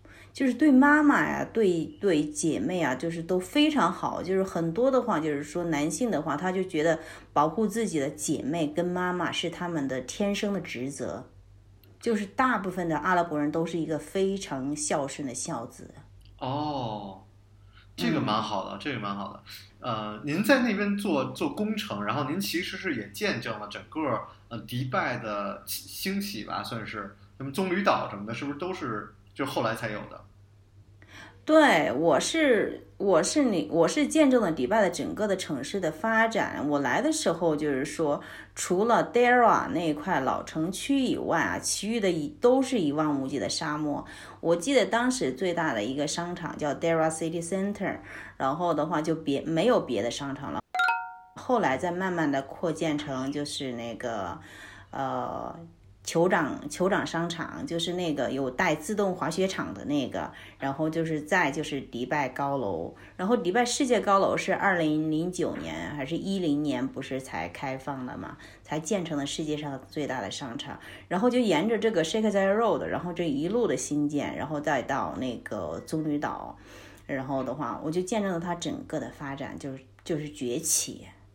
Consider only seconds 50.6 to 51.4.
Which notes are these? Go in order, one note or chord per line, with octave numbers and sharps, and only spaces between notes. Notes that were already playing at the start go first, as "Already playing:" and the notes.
F#5 A#5 F6 F#6